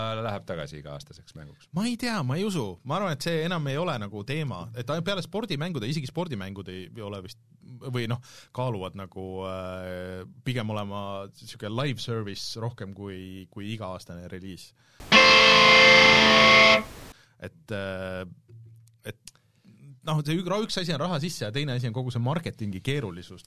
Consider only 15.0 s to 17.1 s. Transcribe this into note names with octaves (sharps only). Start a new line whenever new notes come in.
A3 C5